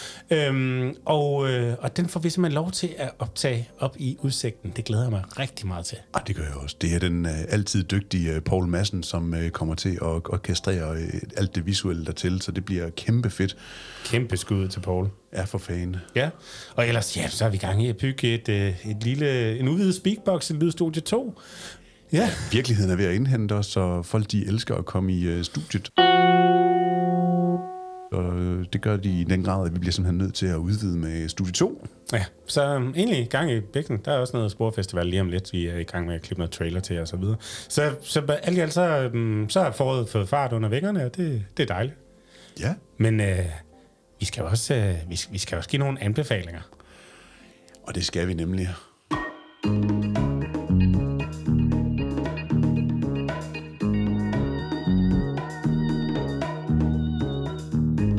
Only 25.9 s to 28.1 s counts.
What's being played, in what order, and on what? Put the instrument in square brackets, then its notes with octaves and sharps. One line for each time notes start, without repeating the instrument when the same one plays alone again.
[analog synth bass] F3 [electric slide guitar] F#4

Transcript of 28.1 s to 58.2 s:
og øh, det gør de i den grad, at vi bliver simpelthen nødt til at udvide med studie 2. Ja, så um, egentlig gang i bækken. Der er også noget sporfestival lige om lidt. Vi er i gang med at klippe noget trailer til og så videre. Så, så alt i alt, så, um, så har foråret fået fart under væggerne, og det, det er dejligt. Ja, Men øh, vi skal også, øh, vi, vi skal også give nogle anbefalinger. og det skal vi nemlig.